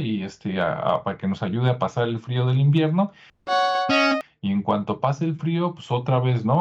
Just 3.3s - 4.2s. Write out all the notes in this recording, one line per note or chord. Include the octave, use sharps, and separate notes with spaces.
C#5 F#5
C#4 D#5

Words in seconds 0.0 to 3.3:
Y este, para que nos ayude a pasar el frío del invierno.